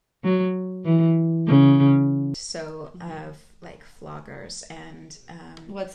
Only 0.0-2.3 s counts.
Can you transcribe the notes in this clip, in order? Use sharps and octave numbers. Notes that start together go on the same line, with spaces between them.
F#3
E3
C#3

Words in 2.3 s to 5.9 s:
So of like floggers and um, What's